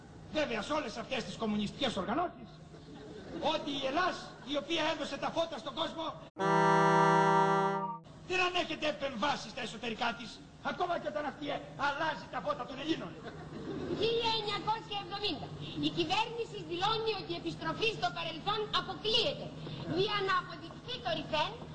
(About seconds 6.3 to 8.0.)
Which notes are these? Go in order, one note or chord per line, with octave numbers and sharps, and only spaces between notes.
E3 G3 A#5 D6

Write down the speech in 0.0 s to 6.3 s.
βέβαια σε όλες αυτές τις κομμουνιστικές οργανώσεις, ότι η Ελλάς, η οποία έδωσε τα φώτα στον κόσμο,